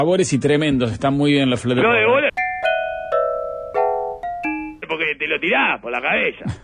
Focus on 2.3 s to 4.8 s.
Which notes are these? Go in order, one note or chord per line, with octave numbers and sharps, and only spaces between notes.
F#5 A6 C7 D7
D#5 E5 F#5 F#6 D#7 G7
B4 C#5 D#5 E5 E6
G#4 B4 E5 F#5 G5 A5
F5
D#4 D7 E7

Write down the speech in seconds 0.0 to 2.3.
sabores y tremendos, están muy bien los Flor de Flor de Boller.